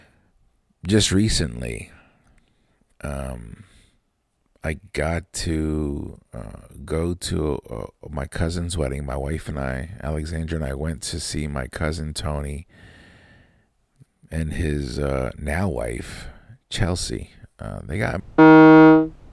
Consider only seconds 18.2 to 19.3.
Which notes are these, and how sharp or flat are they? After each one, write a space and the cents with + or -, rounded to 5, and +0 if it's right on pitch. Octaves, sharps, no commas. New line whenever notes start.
D#3 +25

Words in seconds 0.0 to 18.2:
just recently, um, I got to uh, go to uh, my cousin's wedding. My wife and I, Alexandra and I, went to see my cousin Tony and his uh, now wife, Chelsea. Uh, they got